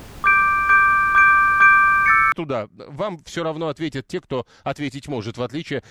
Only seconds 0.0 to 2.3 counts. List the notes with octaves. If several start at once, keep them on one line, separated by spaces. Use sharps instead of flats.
D6 G6 D7
D6 G6 D7
D6 G6 D7
D6 G6 D7
E6 A6 C#7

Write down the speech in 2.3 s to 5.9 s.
туда. Вам все равно ответят те, кто ответить может, в отличие